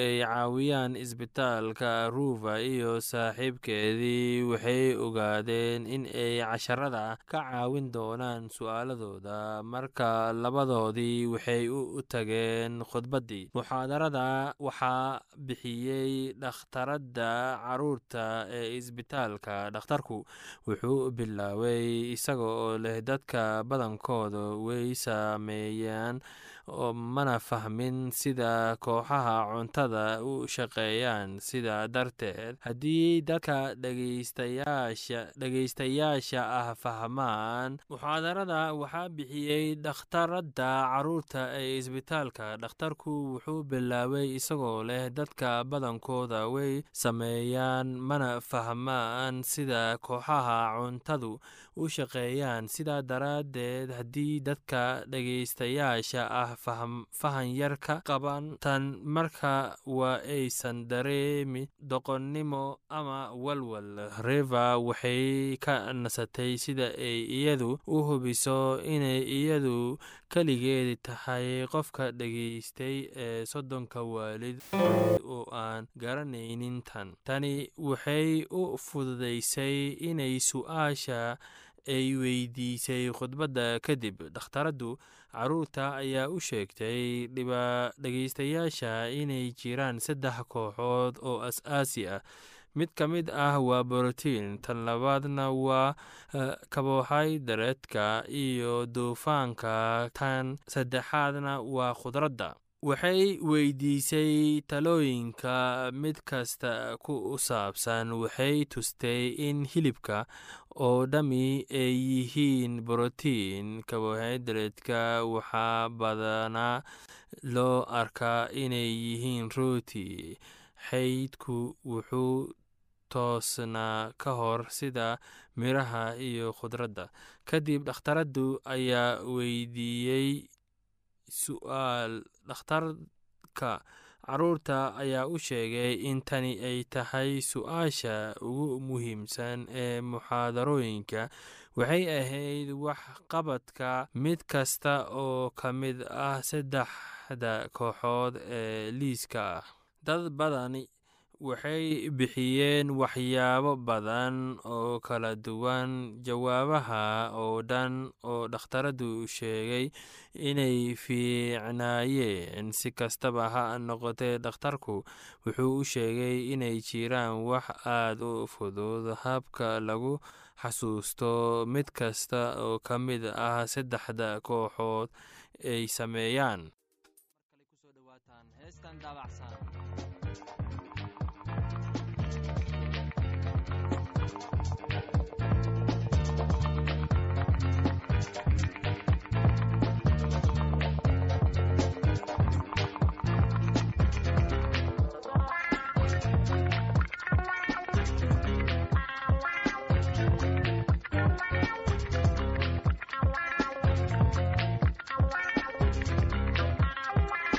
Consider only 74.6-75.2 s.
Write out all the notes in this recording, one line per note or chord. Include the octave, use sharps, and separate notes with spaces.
G3
F3
A2